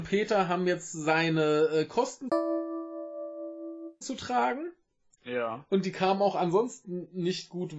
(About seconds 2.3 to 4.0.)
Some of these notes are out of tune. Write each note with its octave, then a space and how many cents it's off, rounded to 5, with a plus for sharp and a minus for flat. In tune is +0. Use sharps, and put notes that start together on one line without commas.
E4 +0 D5 -5